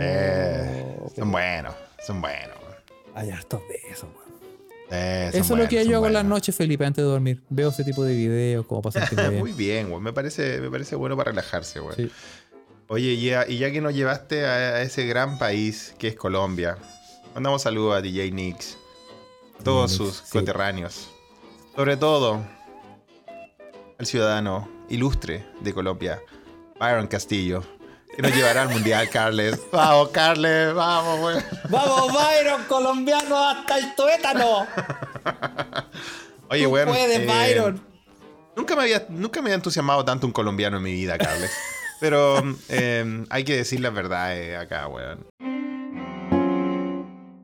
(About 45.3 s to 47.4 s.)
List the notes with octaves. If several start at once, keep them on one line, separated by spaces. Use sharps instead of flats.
C4 D4
E2 F#3 C4
C#4 F4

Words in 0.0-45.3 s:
Eh, son buenos, son buenos. Hay hartos de eso, weón. Eso es lo que yo hago en las noches, Felipe, antes de dormir. Veo ese tipo de videos, como para sentirme Muy bien. bien. Me parece, me parece bueno para relajarse. Sí. Oye, y ya, y ya que nos llevaste a, ese gran país que es Colombia, mandamos saludos a DJ Nix, a todos sus sí. coterráneos. Sobre todo al ciudadano ilustre de Colombia, Byron Castillo, que nos llevará al Mundial, Carles. Vamos, Carles, vamos, weón. ¡Vamos, Byron, colombiano hasta el tuétano! Oye, Tú weón. puedes, eh, Byron. Nunca me, había, nunca me había entusiasmado tanto un colombiano en mi vida, Carles. Pero eh, hay que decir las verdades acá, weón.